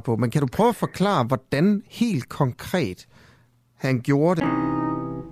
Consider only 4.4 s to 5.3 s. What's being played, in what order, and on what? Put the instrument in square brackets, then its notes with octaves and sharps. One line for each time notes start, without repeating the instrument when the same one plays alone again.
[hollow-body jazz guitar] C3 E3 C#4 [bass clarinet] D#4